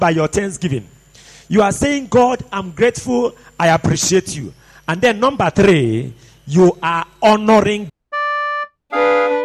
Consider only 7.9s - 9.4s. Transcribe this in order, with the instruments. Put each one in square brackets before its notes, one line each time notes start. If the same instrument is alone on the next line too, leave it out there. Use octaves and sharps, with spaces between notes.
[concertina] D5
[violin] D4 B4 [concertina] G#4 F5